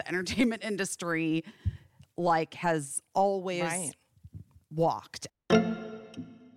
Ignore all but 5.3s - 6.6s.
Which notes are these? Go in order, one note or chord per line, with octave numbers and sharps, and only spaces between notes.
F3 A3 F5